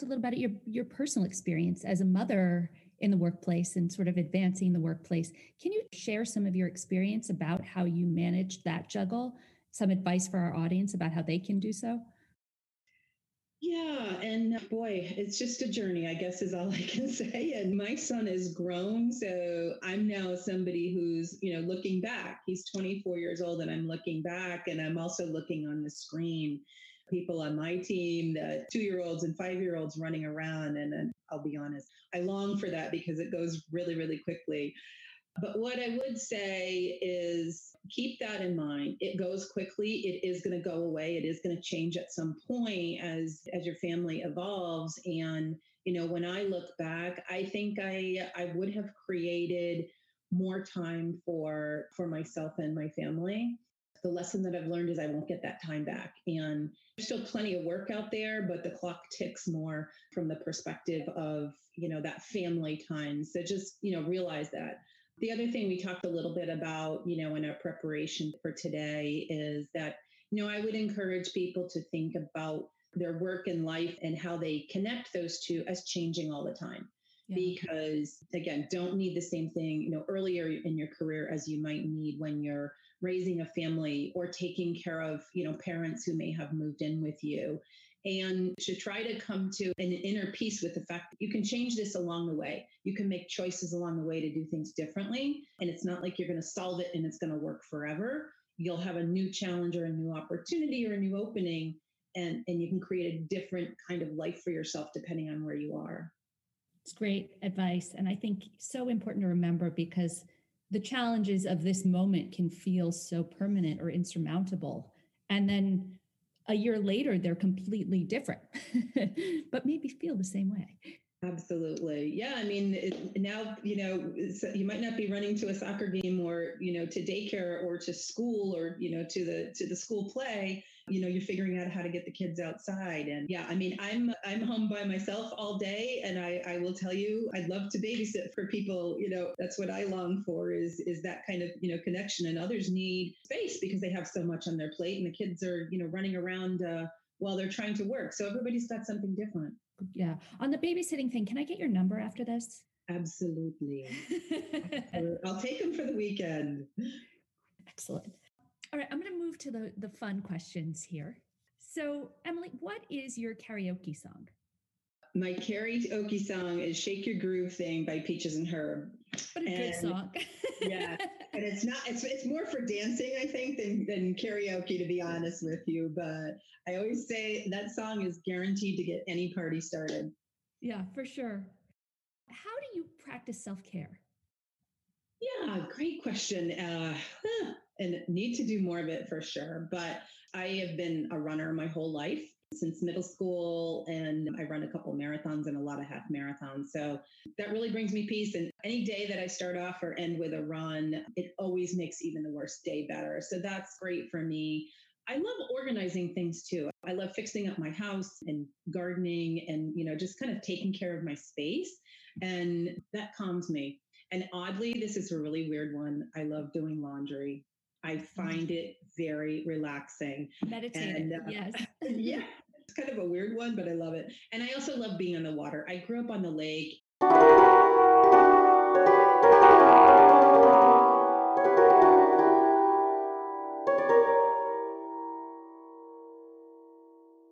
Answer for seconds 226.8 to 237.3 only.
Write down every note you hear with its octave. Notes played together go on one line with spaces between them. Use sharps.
D4 F#4
E4 G4 B4
F#4 A#4
G4 B4
F#4 A#4
G4
D4 F#4
C#5
G4 B4
A#4 C#5
G4 B4
F#4 A#4
E4 G4
C#4
B3
C#4
D4
C#4
C#4
A#3
B3
A#3
B3
C#5
G4 B4
F#4 A#4
E4 G4
D4 F#4
F#4
E4 G4
C#5
D5
A#4 C#5